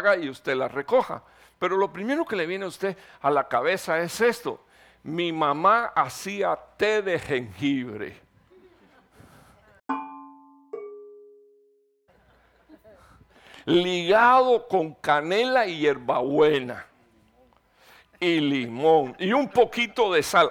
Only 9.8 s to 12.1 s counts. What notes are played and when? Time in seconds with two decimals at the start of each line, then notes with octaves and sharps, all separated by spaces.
9.89 C#4 A5 C6 D6
10.73 G#4